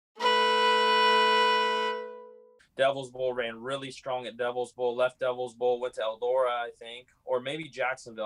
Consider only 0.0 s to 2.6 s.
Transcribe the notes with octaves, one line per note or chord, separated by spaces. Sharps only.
A3 B4